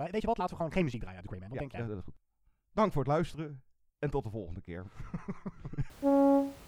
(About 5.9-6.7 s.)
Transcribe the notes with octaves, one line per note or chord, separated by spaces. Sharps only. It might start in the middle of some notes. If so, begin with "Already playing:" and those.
C#4